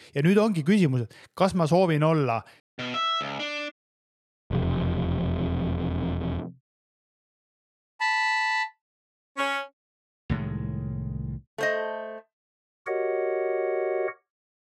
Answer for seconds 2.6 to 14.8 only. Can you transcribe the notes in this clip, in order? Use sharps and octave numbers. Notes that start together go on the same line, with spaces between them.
B2
E5
C#2
D4
E1 F2 C3
A5 B5
C#4
C2 A2 D#3 G#3
A3 C5 D#5
F#4 G4 A#4 C#5 D#5 F#5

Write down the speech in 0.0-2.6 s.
ja nüüd ongi küsimus, et kas ma soovin olla